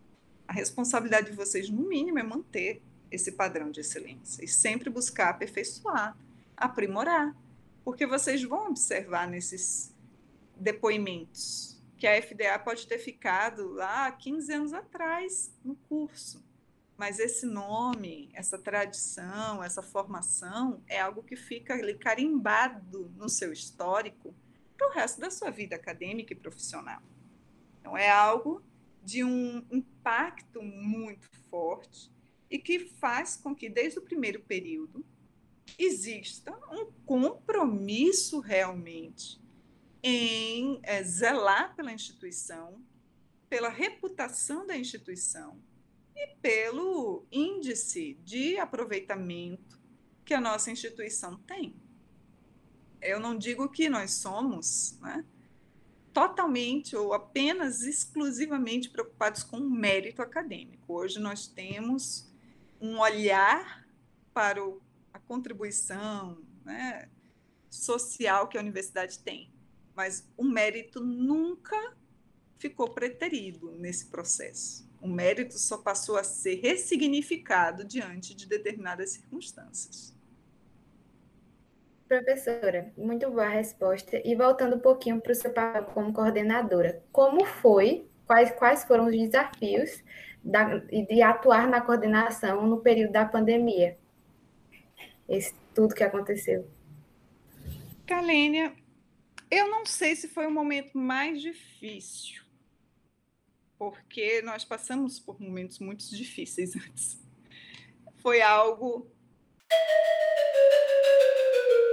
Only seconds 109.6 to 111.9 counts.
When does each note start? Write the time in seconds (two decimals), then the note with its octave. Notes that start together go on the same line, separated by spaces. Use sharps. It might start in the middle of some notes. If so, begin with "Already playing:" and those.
109.71 E5
109.87 D#5
110.03 E5
110.20 D#5
110.36 D5
110.53 C#5
110.70 D5
110.87 C#5
111.03 C#5
111.19 C5
111.36 C5
111.52 B4
111.69 A#4